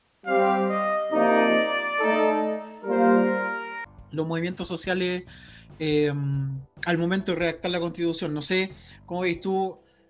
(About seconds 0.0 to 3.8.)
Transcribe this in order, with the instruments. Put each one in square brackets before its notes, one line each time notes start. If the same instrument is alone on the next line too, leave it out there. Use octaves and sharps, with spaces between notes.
[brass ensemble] G3 C4 G4 [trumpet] F5
[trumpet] D#5
[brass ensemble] C3 F3 A#3 D#4 [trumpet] D5
[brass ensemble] A3 D#4 A4
[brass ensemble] G3 A#3 F4 C5 [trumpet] A#4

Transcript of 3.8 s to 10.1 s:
los movimientos sociales em, al momento de redactar la constitución. No sé cómo veis tú